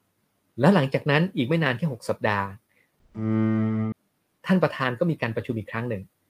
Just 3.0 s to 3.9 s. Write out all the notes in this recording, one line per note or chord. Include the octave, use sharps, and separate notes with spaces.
A2